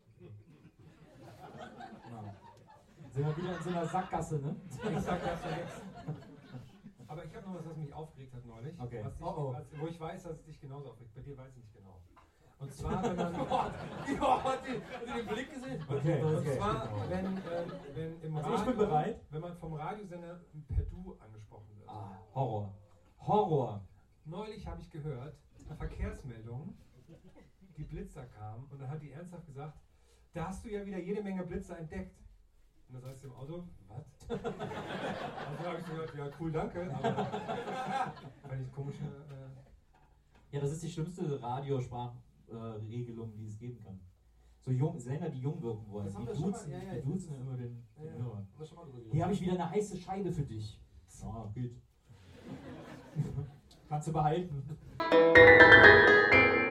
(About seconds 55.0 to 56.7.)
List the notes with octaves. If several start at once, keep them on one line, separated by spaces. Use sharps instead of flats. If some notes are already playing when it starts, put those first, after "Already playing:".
Already playing: E4
E3
E3 A#6 C7
A6 B6
E4 G6 A6
G6 A6
G#4 G#6 A#6
G#4
C4 C7 D7